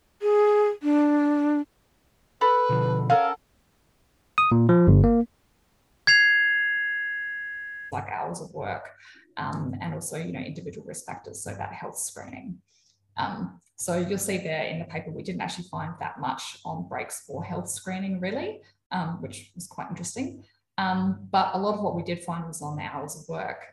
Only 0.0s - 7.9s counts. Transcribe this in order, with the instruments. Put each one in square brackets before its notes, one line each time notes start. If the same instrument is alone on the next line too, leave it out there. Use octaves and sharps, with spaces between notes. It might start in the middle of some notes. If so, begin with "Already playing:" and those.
[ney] G#4
D4
[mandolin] A4 B5 F#6 [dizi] B4
[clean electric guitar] B2 D3 F3
[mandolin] C#4 A4 A#4 [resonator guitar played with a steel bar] F5 [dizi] F#5
[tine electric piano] D#6
A#2
F3
G1
A#3
[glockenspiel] G#6 C7 F7